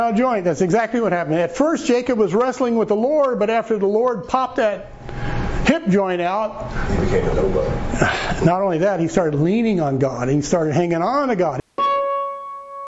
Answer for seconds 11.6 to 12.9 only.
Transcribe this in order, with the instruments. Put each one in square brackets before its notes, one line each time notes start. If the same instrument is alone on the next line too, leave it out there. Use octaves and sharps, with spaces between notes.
[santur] C#5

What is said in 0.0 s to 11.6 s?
out of joint. That's exactly what happened. At first, Jacob was wrestling with the Lord, but after the Lord popped that hip joint out, He became a nobody. not only that, he started leaning on God. He started hanging on to God.